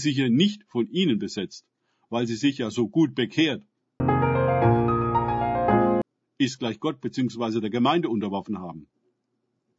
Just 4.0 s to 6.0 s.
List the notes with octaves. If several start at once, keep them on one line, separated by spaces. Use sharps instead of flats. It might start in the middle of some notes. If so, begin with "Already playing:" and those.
Already playing: F2 C3 D#3 A#3
G#4
A#4
C5
F5
A#1 A#2 A#3 F4 G#5
D#6
D#6
A#5
G#5
F5
C5
A#2 G#3 C4 F4 G#4